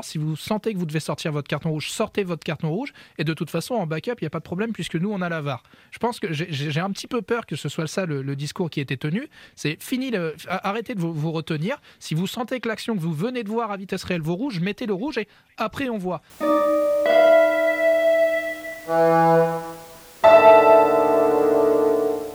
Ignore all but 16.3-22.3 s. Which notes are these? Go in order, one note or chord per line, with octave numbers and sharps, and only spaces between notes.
D#4 D5
B4 E5 F5
E3
D#2 A2 D3 E5 A5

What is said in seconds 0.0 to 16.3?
Si vous sentez que vous devez sortir votre carton rouge, sortez votre carton rouge. Et de toute façon, en backup, il n'y a pas de problème puisque nous, on a la VAR. Je pense que j'ai- un petit peu peur que ce soit ça le, discours qui été tenu. C'est fini, arrêtez de vous, vous retenir. Si vous sentez que l'action que vous venez de voir à vitesse réelle vaut rouge, mettez le rouge et après on voit.